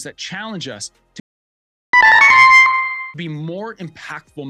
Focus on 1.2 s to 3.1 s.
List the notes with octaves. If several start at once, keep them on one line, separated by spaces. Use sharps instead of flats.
B5
A5
A#5
C#6
C6